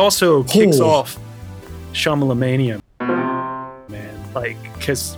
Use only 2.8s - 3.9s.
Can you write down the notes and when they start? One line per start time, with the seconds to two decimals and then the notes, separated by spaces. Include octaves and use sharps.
3.00 B2
3.09 F3
3.17 C3